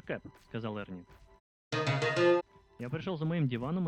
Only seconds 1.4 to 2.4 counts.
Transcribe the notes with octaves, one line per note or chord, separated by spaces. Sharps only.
D#3
C#3
D#3
F3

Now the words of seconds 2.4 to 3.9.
«я пришел за моим диваном